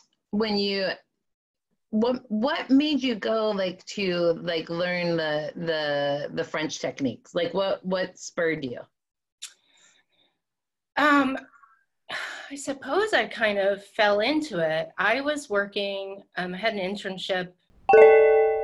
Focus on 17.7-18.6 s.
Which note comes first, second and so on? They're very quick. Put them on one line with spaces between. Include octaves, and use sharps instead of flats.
G5 A4 D#5 D5